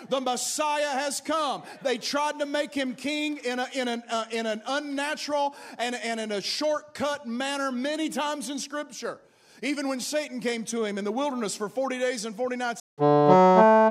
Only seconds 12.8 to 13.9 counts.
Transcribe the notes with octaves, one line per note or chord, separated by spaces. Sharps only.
D3
F#3
A3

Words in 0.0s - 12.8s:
The Messiah has come. They tried to make him king in, a, in, an, uh, in an unnatural and, and in a shortcut manner many times in Scripture. Even when Satan came to him in the wilderness for 40 days and 40 nights,